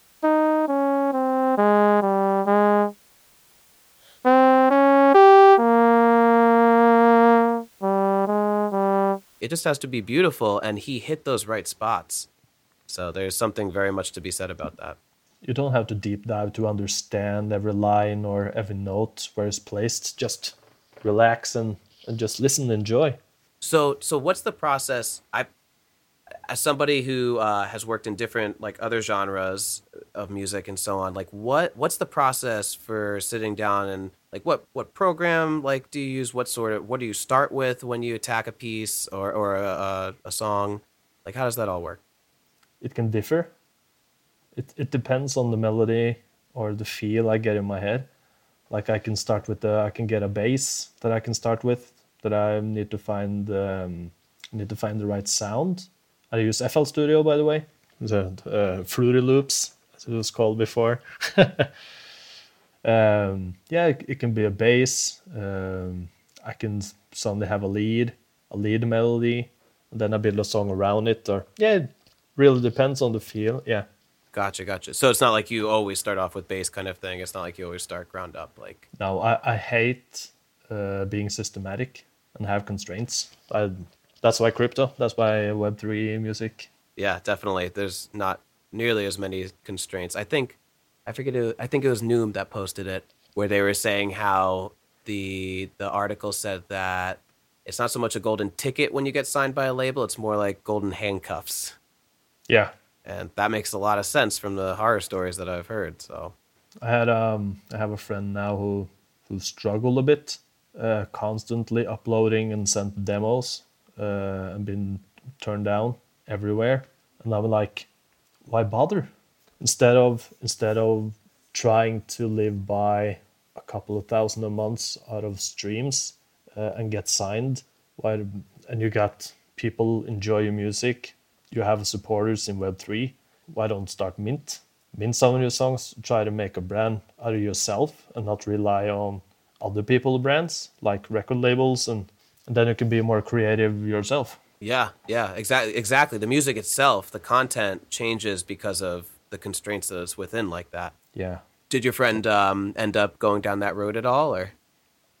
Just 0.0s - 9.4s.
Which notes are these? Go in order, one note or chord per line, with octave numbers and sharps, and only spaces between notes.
D#4
C#4
C4
G#3
G3
G#3
C4
C#4
G4
A#3
G3
G#3
G3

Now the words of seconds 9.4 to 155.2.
It just has to be beautiful. And he hit those right spots. So there's something very much to be said about that. You don't have to deep dive to understand every line or every note where it's placed. Just relax and, and just listen and enjoy. So, so what's the process? I, as somebody who uh, has worked in different like other genres of music and so on, like what what's the process for sitting down and like what what program like do you use? What sort of what do you start with when you attack a piece or or a, a, a song? Like how does that all work? It can differ. It, it depends on the melody or the feel I get in my head. Like I can start with the I can get a bass that I can start with that I need to find um, need to find the right sound. I use FL Studio by the way, the uh, Fruity Loops as it was called before. um, yeah, it, it, can be a bass. Um, I can suddenly have a lead, a lead melody, and then I build a song around it. Or yeah, it really depends on the feel. Yeah. Gotcha, gotcha. So it's not like you always start off with bass kind of thing. It's not like you always start ground up. Like no, I, I hate uh, being systematic and have constraints. I, that's why crypto. That's why Web three music. Yeah, definitely. There's not nearly as many constraints. I think I forget. It, I think it was NEWM that posted it, where they were saying how the the article said that it's not so much a golden ticket when you get signed by a label; it's more like golden handcuffs. Yeah, and that makes a lot of sense from the horror stories that I've heard. So, I had um, I have a friend now who who struggled a bit, uh, constantly uploading and sent demos, uh, and been turned down everywhere. And I'm like, why bother? Instead of instead of trying to live by a couple of thousand a month out of streams uh, and get signed, why and you got people enjoy your music you have supporters in Web3, why don't start mint? Mint some of your songs, try to make a brand out of yourself and not rely on other people's brands like record labels and, and then you can be more creative yourself. Yeah, yeah, exactly exactly. The music itself, the content changes because of the constraints that it's within like that. Yeah. Did your friend um, end up going down that road at all or?